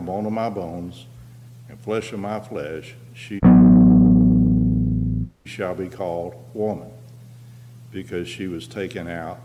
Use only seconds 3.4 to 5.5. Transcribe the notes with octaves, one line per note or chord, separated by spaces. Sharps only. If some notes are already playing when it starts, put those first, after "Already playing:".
A1 F#3 B3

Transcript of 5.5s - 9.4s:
shall be called woman, because she was taken out